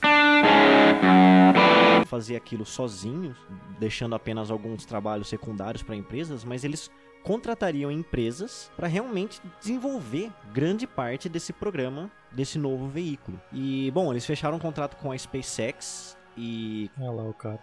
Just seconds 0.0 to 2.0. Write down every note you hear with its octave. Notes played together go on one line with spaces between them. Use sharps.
D4
G#2 G#3 C#4
F#2
F2 A2 B4 D5